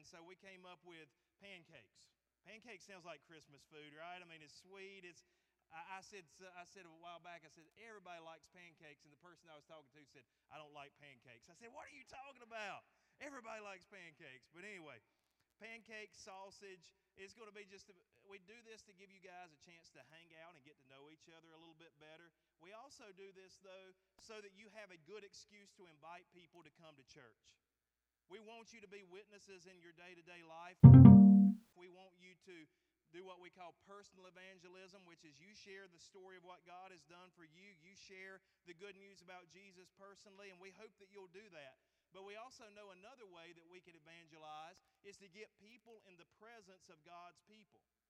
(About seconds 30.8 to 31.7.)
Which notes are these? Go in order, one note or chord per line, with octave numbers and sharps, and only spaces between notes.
G1 F2 C3 A#3
C4
G3 A#3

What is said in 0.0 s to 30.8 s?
And so we came up with pancakes. Pancakes sounds like Christmas food, right? I mean, it's sweet. It's I, I, said, I said a while back, I said, everybody likes pancakes. And the person I was talking to said, I don't like pancakes. I said, what are you talking about? Everybody likes pancakes. But anyway, pancakes, sausage. It's going to be just, a, we do this to give you guys a chance to hang out and get to know each other a little bit better. We also do this, though, so that you have a good excuse to invite people to come to church. We want you to be witnesses in your day to day life.